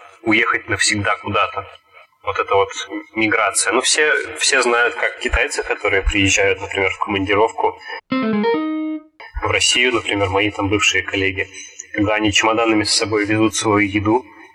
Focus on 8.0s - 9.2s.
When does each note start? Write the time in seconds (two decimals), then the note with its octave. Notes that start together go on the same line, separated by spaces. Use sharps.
8.12 C4
8.22 A3
8.33 G#3
8.43 A#4
8.54 D#4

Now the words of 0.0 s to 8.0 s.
уехать навсегда куда-то. Вот это вот миграция. Ну, все, все знают, как китайцы, которые приезжают, например, в командировку